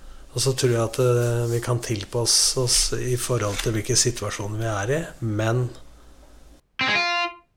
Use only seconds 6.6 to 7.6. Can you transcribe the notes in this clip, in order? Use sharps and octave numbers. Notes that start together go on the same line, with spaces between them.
C4
G#3
F4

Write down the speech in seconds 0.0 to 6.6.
Og så tror jeg at eh, vi kan tilpasse oss i forhold til hvilke situasjoner vi er i. Men